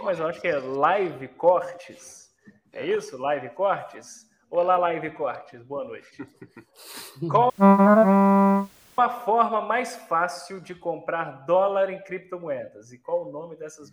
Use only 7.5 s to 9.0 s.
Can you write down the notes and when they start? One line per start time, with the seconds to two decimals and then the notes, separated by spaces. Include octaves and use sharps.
7.61 G3
7.78 G3
7.87 G#3
7.96 A3
8.04 G3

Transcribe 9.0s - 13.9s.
a forma mais fácil de comprar dólar em criptomoedas? E qual o nome dessas